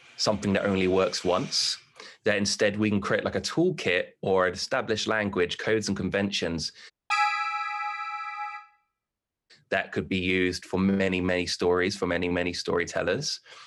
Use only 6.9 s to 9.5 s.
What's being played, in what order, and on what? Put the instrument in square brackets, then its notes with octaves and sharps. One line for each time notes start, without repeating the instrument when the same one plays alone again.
[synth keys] G#5 D#6 E6 B6 D7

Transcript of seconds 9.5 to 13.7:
that could be used for many, many stories, for many, many storytellers.